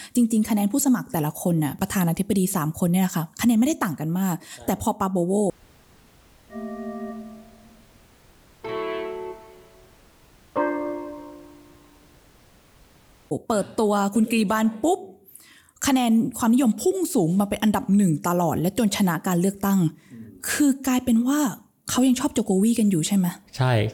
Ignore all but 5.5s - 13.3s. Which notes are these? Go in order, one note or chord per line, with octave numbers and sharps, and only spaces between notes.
A3 A#3 G4 D#5
F#3 A3 E4 A4
D4 F4 C5 D5 A#5 C#6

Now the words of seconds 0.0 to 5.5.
จริง ๆ คะแนนผู้สมัครแต่ละคนน่ะประธานาธิบดี 3 คนเนี่ยนะคะคะแนนไม่ได้ต่างกันมาก แต่พอปราโบโว